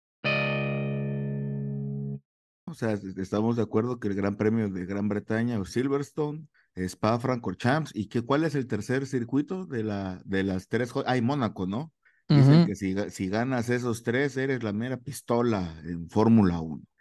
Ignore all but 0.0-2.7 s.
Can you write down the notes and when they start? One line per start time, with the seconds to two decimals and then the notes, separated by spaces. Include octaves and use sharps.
0.24 C#2 D5 D#5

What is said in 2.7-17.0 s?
O sea, estamos de acuerdo que el Gran Premio de Gran Bretaña o Silverstone, Spa Francorchamps y que cuál es el tercer circuito de la de las tres hay Mónaco, ¿no? Dicen que si, si ganas esos tres eres la mera pistola en Fórmula 1.